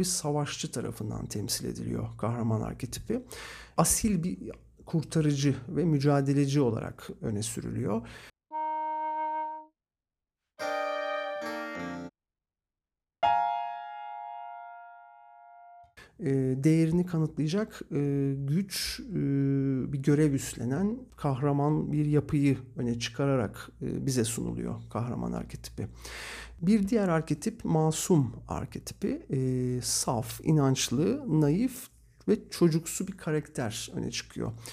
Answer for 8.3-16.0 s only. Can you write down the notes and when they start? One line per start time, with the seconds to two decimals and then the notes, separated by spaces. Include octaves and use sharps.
8.53 D#4
10.60 D4 A#4 C5 D5 D#5 G5
11.42 A#3 D#4 A4
11.75 F2 D3
13.23 F5 G#5 A#5